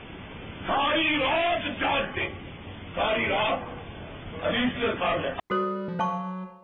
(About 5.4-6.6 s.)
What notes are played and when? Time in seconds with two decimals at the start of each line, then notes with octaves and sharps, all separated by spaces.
5.50 G3 F#4 A4 C5
5.88 F3
5.99 F#3 C5 F5 A5 C#6